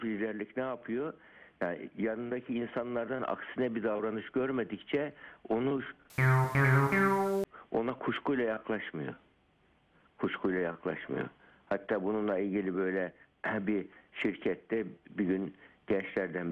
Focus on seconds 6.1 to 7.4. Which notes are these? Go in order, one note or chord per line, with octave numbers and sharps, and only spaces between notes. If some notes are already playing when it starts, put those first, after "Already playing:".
C3
C#3
C3
C#3
G3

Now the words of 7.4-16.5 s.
ona kuşkuyla yaklaşmıyor kuşkuyla yaklaşmıyor. Hatta bununla ilgili böyle bir şirkette bir gün gençlerden